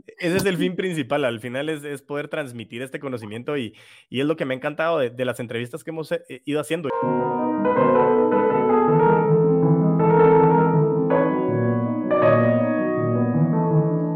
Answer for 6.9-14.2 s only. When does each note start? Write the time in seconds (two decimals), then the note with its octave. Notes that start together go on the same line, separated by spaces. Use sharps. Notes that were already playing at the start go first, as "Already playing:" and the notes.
Already playing: A#4 C5
7.02 B2
7.20 B3
7.38 D#4
7.58 G#3
7.65 B4
7.76 B2 A#4 C5
7.94 B3 A4 B4
8.14 D#4
8.31 G#3 A4 B4
8.50 B2 A4
8.69 B3 G#4
8.88 E3 A4
8.99 A#4
9.06 G#3 A4
9.25 E3
9.44 C4
9.62 E3
9.81 G#3
9.99 E3 A4
10.10 A#4
10.18 C4 A4
10.29 A#4
10.36 E3 A4
10.50 G#3 A#4
10.61 A4
10.73 E3
10.92 C4
11.10 D#4 B4 C#5
11.30 F#3
11.48 A#2
11.66 B3
11.85 D#4
12.03 F#3
12.11 D5
12.22 A#2 C#5 D#5
12.40 B3
12.60 D#4
12.78 F#3
12.97 A#2
13.15 B3
13.34 E3
13.53 A3
13.71 E3
13.90 D4